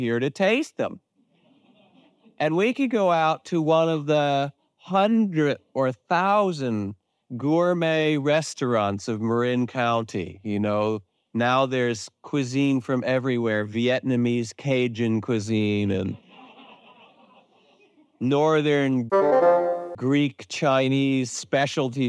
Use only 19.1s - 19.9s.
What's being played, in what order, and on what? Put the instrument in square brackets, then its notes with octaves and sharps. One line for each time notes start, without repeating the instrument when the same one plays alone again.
[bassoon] G3
D3
C4
F3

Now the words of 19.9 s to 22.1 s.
Greek, Chinese specialty